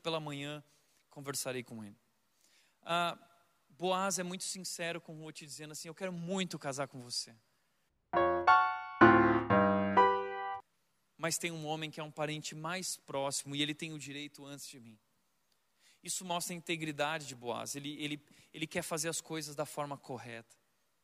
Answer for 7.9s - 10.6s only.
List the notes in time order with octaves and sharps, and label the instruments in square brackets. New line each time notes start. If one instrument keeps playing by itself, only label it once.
[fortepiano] F2 C#5
F#5 A5 C#6 F6
D2 A2 C4 F4 F#6
G2 D#4
G4 B4 B5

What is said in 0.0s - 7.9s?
pela manhã conversarei com ele. Ah, Boaz é muito sincero com Ruth, dizendo assim: Eu quero muito casar com você,